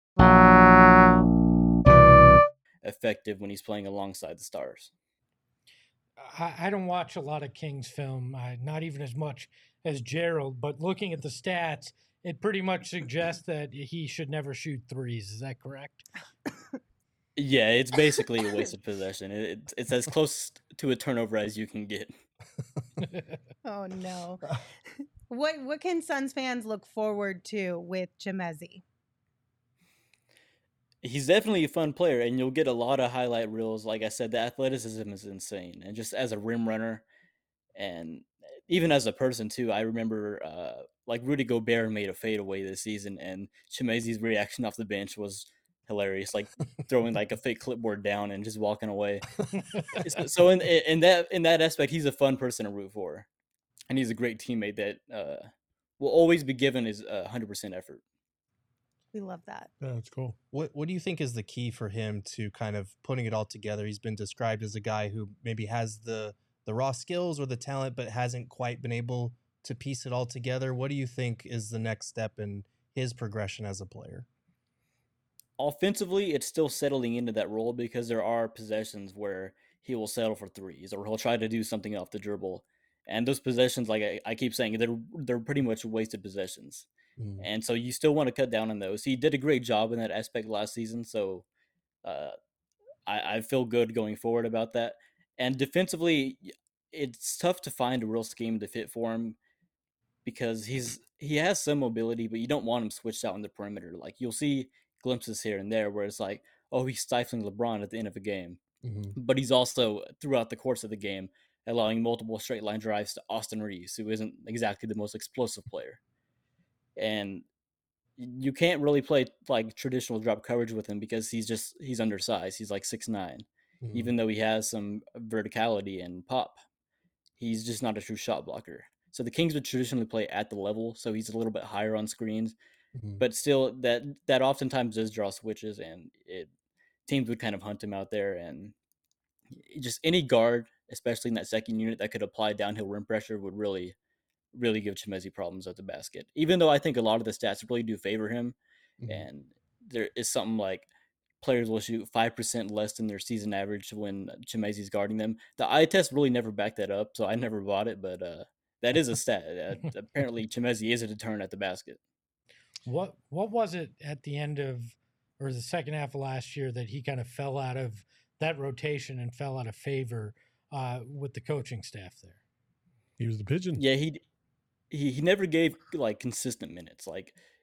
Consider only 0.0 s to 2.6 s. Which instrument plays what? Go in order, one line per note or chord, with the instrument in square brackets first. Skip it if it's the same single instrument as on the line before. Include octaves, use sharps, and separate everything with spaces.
[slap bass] A#1 [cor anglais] F#3
[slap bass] C2 B2 E3 [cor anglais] D5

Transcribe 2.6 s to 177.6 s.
effective when he's playing alongside the stars. I, I don't watch a lot of Kings film, uh, not even as much as Gerald, but looking at the stats, it pretty much suggests that he should never shoot threes. Is that correct? Yeah, it's basically a wasted possession. It, it's as close to a turnover as you can get. oh no. What what can Suns fans look forward to with Chimezie? He's definitely a fun player, and you'll get a lot of highlight reels. Like I said, the athleticism is insane, and just as a rim runner, and even as a person too. I remember uh, like Rudy Gobert made a fadeaway this season, and Chimezie's reaction off the bench was hilarious, like throwing like a fake clipboard down and just walking away. so in in that in that aspect, he's a fun person to root for and he's a great teammate that uh, will always be given his uh, hundred percent effort. We love that. Yeah, that's cool. What What do you think is the key for him to kind of putting it all together? He's been described as a guy who maybe has the the raw skills or the talent, but hasn't quite been able to piece it all together. What do you think is the next step in his progression as a player? Offensively, it's still settling into that role because there are possessions where he will settle for threes or he'll try to do something off the dribble and those possessions, like I, I keep saying, they're they're pretty much wasted possessions. Mm. And so you still want to cut down on those. He did a great job in that aspect last season, so uh, I, I feel good going forward about that. And defensively, it's tough to find a real scheme to fit for him because he's he has some mobility, but you don't want him switched out on the perimeter. Like you'll see glimpses here and there where it's like, oh, he's stifling LeBron at the end of a game, mm-hmm. but he's also throughout the course of the game allowing multiple straight line drives to Austin Reaves, who isn't exactly the most explosive player. And you can't really play like traditional drop coverage with him because he's just he's undersized. He's like six nine. Mhm. even though he has some verticality and pop. He's just not a true shot blocker. So the Kings would traditionally play at the level, so he's a little bit higher on screens, Mhm. but still that that oftentimes does draw switches, and it teams would kind of hunt him out there, and just any guard, especially in that second unit, that could apply downhill rim pressure would really, really give Chimezie problems at the basket. Even though I think a lot of the stats really do favor him, Mhm. and there is something like players will shoot five percent less than their season average when Chimezie's guarding them. The eye test really never backed that up, so I never bought it, but uh, that is a stat. Uh, apparently, Chimezie is a deterrent at the basket. What what was it at the end of or the second half of last year that he kind of fell out of that rotation and fell out of favor uh, with the coaching staff there? He was the pigeon. Yeah, he he he never gave like consistent minutes. Like